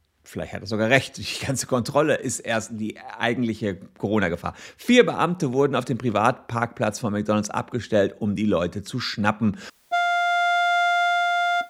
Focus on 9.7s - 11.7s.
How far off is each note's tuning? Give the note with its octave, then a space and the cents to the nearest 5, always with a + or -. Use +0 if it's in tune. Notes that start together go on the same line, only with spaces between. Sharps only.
F5 +5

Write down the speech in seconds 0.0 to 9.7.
vielleicht hat er sogar recht, die ganze Kontrolle ist erst die eigentliche Corona-Gefahr. Vier Beamte wurden auf dem Privatparkplatz von McDonald's abgestellt, um die Leute zu schnappen.